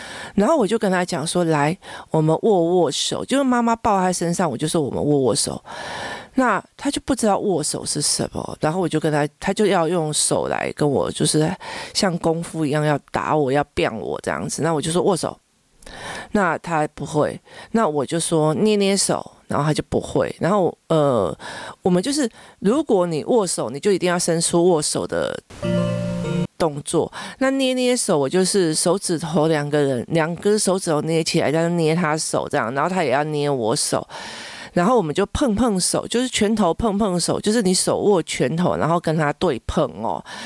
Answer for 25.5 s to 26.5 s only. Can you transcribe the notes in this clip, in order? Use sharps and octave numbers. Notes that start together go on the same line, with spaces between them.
A#2 F3 D5
C5
D3 F3 A#4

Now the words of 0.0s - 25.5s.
然后我就跟他讲说：“来，我们握握手。”就是妈妈抱在身上，我就说我们握握手。那他就不知道握手是什么，然后我就跟他，他就要用手来跟我，就是像功夫一样要打我，要变我这样子。那我就说握手，那他不会。那我就说捏捏手，然后他就不会。然后呃，我们就是如果你握手，你就一定要伸出握手的。